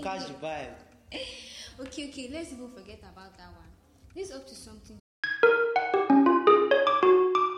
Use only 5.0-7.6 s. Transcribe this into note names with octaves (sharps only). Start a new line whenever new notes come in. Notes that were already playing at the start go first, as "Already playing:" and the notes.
G#6
A#4
F#5
G4
C#4
F4
G#4
C#5
D6
F#4
D6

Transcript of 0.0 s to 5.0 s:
catch the vibe. Okay, okay, let's even forget about that one. This up to something